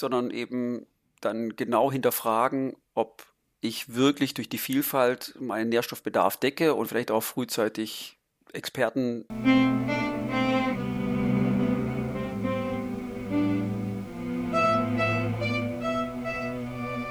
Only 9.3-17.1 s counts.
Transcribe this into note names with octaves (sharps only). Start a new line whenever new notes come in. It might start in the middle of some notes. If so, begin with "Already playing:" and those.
Already playing: B2 A3
C4
D4
C4
D2 C3 G3 B3
B3
B3
C4
A2 G3 B3 C4
D4
A2 F3 B3
E5
E5
D5
B2 B3 E5
E5
D5